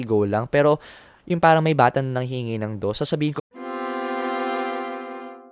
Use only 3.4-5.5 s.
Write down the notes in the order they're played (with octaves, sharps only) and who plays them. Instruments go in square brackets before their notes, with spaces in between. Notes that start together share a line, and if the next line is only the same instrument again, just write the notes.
[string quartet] B3 C4 F4 G4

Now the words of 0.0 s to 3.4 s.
go lang. Pero, yung parang may bata na nanghingi ng dos, sasabihin ko